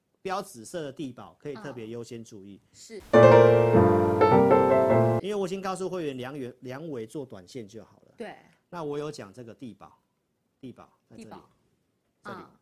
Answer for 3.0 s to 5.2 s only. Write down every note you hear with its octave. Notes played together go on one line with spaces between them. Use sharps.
A#2 A3 D5
C5
A#4 D5
G2 F3 A3
A4
C3 G3 A#3 G4 A#4
A4 C5
C5 E5
A#2 A3 C5 E5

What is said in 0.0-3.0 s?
标紫色的地保可以特别优先注意，是。